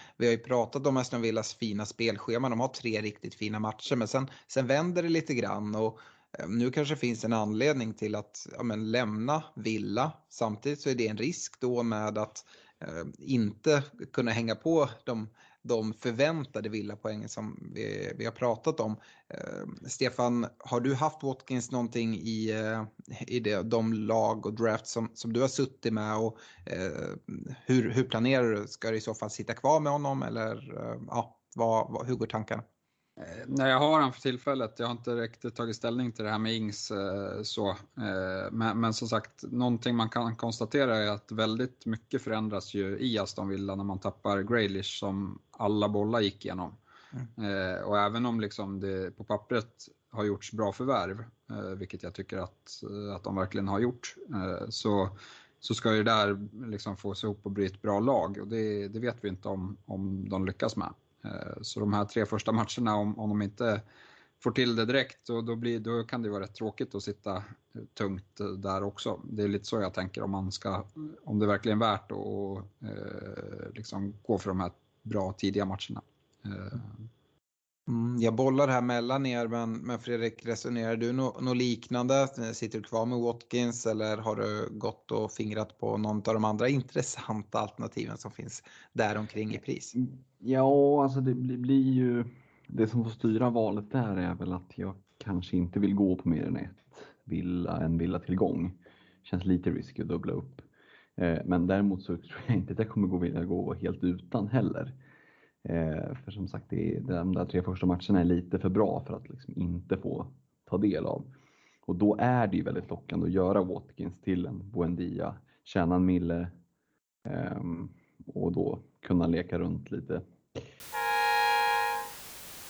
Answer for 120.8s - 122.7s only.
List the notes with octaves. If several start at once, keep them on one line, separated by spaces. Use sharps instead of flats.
A#4 C5 G#5